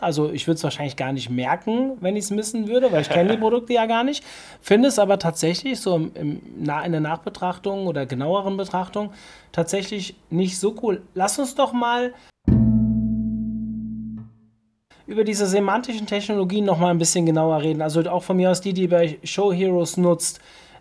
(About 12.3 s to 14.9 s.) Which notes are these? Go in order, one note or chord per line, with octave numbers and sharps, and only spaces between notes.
A#1 A3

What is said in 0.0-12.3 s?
Also ich würde es wahrscheinlich gar nicht merken, wenn ich es missen würde, weil ich kenne die Produkte ja gar nicht. Finde es aber tatsächlich so im, im, in der Nachbetrachtung oder genaueren Betrachtung tatsächlich nicht so cool. Lass uns doch mal